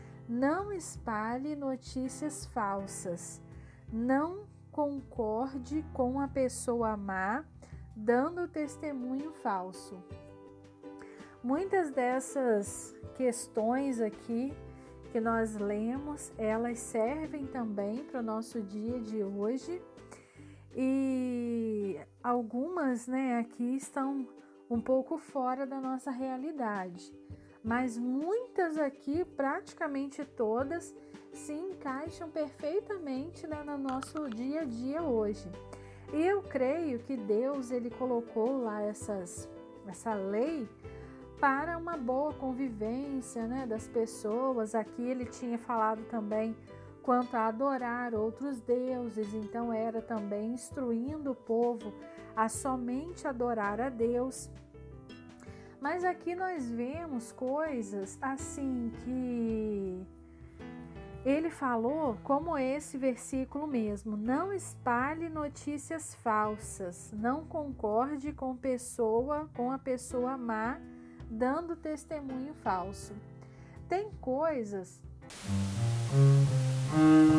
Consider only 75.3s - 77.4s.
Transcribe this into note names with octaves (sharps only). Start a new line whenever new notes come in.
G2
A#2
C#3
C3
D#3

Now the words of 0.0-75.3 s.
Não espalhe notícias falsas. Não concorde com a pessoa má dando testemunho falso. Muitas dessas questões aqui que nós lemos, elas servem também para o nosso dia de hoje. E algumas, né, aqui estão um pouco fora da nossa realidade, mas muitas aqui, praticamente todas, se encaixam perfeitamente né, no nosso dia a dia hoje. E eu creio que Deus ele colocou lá essas, essa lei para uma boa convivência né, das pessoas. Aqui ele tinha falado também quanto a adorar outros deuses, então era também instruindo o povo a somente adorar a Deus. Mas aqui nós vemos coisas assim que ele falou, como esse versículo mesmo: não espalhe notícias falsas, não concorde com pessoa, com a pessoa má dando testemunho falso. Tem coisas